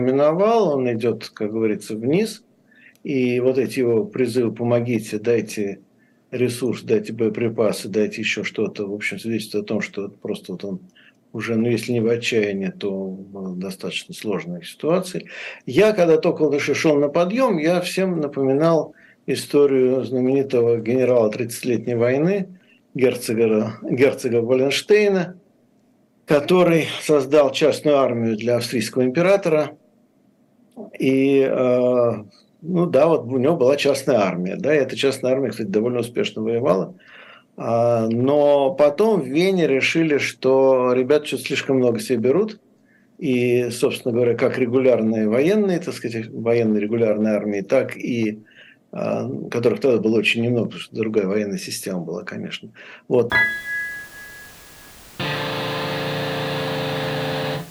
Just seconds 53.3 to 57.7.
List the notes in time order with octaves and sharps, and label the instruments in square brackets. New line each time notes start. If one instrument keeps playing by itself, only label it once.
[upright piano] G#6 B6
[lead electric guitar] D3 F3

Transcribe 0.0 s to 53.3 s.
миновал, он идет, как говорится, вниз. И вот эти его призывы «помогите, дайте ресурс, дайте боеприпасы, дайте еще что-то», в общем, свидетельствует о том, что просто вот он уже, ну, если не в отчаянии, то в достаточно сложной ситуации. Я, когда только вот шел на подъем, я всем напоминал историю знаменитого генерала 30-летней войны, герцога, герцога Валенштейна, который создал частную армию для австрийского императора. И, э, ну да, вот у него была частная армия. Да, и эта частная армия, кстати, довольно успешно воевала. Но потом в Вене решили, что ребят что-то слишком много себе берут. И, собственно говоря, как регулярные военные, так сказать, военные регулярные армии, так и а, которых тогда было очень немного, потому что другая военная система была, конечно. Вот